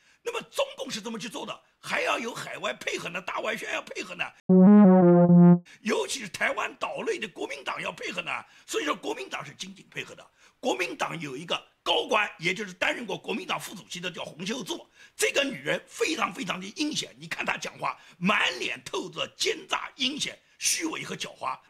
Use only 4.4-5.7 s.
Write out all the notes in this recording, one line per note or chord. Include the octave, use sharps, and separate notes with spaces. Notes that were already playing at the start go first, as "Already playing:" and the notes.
F#3
G#3
F#3
F3
F3